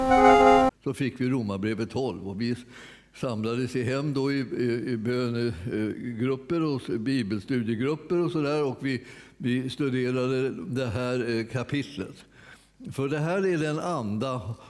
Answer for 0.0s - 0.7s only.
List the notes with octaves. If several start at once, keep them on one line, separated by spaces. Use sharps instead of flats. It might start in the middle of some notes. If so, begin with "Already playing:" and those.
Already playing: C4
F#5
G#4
F#5
F5
C4
F5